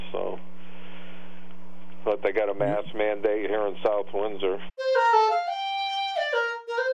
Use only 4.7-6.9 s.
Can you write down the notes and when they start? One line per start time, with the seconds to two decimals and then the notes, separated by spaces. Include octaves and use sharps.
4.78 C5
4.95 A#4
5.13 A4
5.30 F5
5.48 G5
6.17 D5
6.33 A#4
6.68 A#4
6.78 C5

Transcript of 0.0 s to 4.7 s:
So, but they got a mask mandate here in South Windsor.